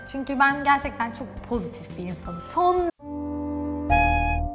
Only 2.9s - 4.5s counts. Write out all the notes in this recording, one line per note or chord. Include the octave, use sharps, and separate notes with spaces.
E2 D4
D#1 F5 G#5